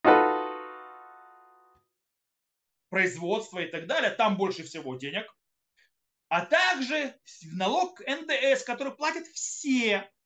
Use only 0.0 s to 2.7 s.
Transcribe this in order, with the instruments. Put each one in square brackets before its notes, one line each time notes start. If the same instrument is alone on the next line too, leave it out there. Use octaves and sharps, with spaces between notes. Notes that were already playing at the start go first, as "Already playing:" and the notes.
[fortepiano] D#4 F4 F#4 A4 B4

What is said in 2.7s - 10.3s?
производства и так далее, там больше всего денег. А также налог НДС, который платят все.